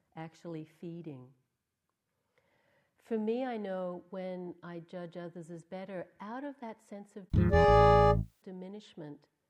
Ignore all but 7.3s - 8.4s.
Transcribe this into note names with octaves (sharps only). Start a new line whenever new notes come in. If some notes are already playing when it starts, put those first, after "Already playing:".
D#2 G#2 F3
D#1 E2 G#4 D5
A1